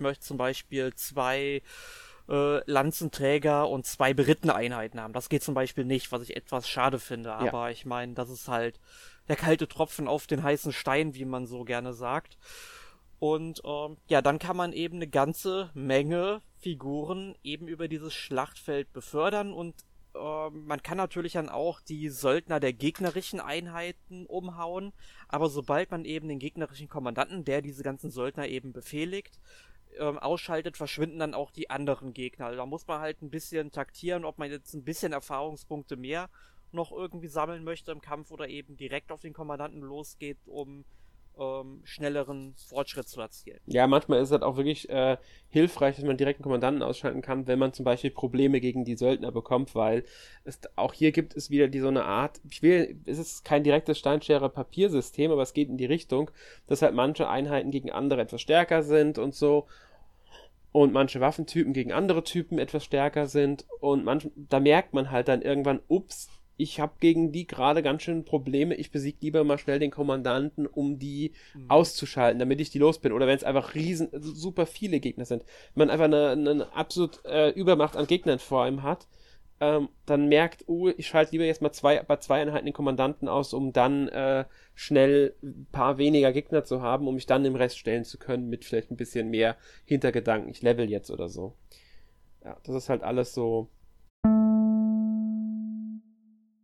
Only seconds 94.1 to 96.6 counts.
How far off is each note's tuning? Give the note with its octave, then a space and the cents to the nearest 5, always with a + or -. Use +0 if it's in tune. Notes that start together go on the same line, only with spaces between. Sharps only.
A3 -10